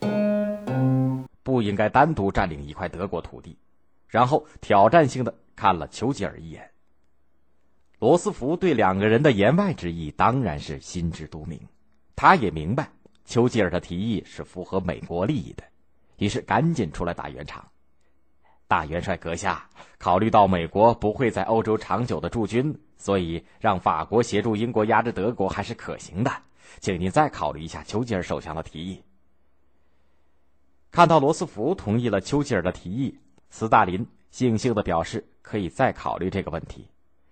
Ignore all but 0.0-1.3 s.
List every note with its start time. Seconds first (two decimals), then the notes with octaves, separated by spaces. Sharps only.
0.02 G#3
0.67 C3